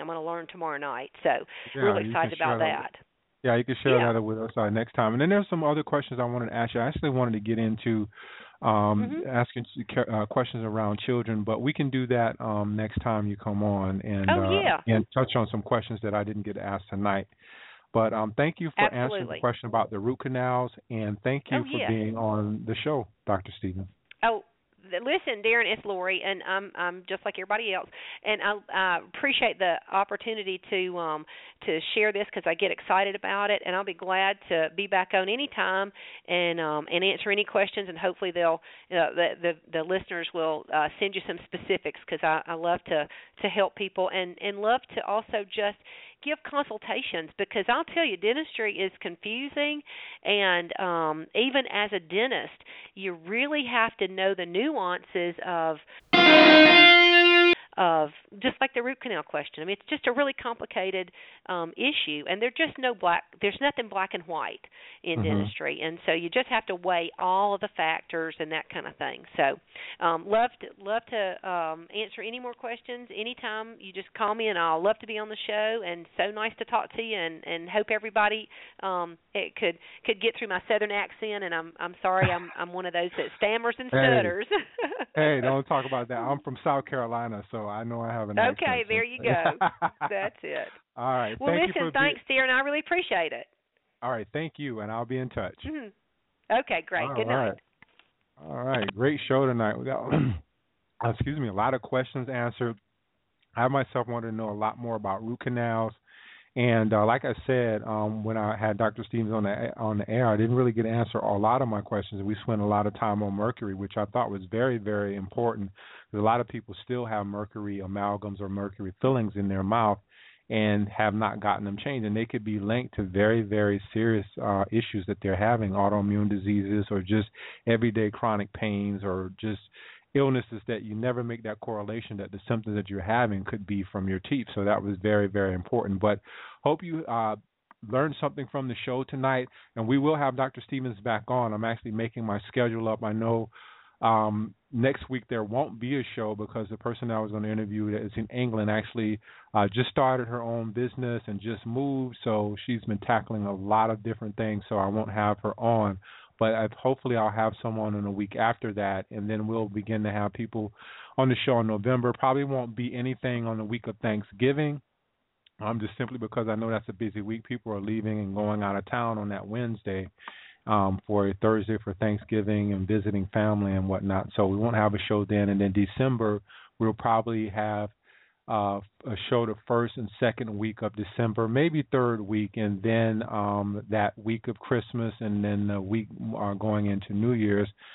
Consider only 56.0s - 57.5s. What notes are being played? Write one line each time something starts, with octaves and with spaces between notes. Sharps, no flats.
F4
D#4
F4
D#4
F4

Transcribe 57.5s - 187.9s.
of just like the root canal question. I mean it's just a really complicated um issue and there's just no black there's nothing black and white in Mhm. dentistry and so you just have to weigh all of the factors and that kind of thing. So um love to love to um answer any more questions anytime you just call me and I'll love to be on the show and so nice to talk to you and and hope everybody um it could could get through my southern accent and I'm I'm sorry I'm I'm one of those that stammers and Hey. stutters. hey, don't talk about that. I'm from South Carolina, so I know I have an. Okay, there you go. That's it. All right. Well, thank listen, thanks, dear, and I really appreciate it. All right, thank you, and I'll be in touch. Mhm. Okay, great. All Good night. All right, great show tonight. We got, excuse me, a lot of questions answered. I myself wanted to know a lot more about root canals, and uh, like I said, um, when I had Dr. Stevens on the on the air, I didn't really get to answer a lot of my questions. We spent a lot of time on mercury, which I thought was very, very important. Because a lot of people still have mercury amalgams or mercury fillings in their mouth and have not gotten them changed, and they could be linked to very, very serious uh, issues that they're having, autoimmune diseases or just everyday chronic pains or just illnesses that you never make that correlation that the symptoms that you're having could be from your teeth. So that was very, very important. But hope you uh, learned something from the show tonight, and we will have Dr. Stevens back on. I'm actually making my schedule up. I know um, next week there won't be a show because the person I was going to interview that is in England actually uh, just started her own business and just moved, so she's been tackling a lot of different things. So I won't have her on, but I've, hopefully I'll have someone in a week after that, and then we'll begin to have people on the show in November. Probably won't be anything on the week of Thanksgiving. Um, just simply because I know that's a busy week. People are leaving and going out of town on that Wednesday um, for a Thursday for Thanksgiving and visiting family and whatnot. So we won't have a show then. And then December, we'll probably have uh, a show the first and second week of December, maybe third week, and then um, that week of Christmas, and then the week uh, going into New Year's.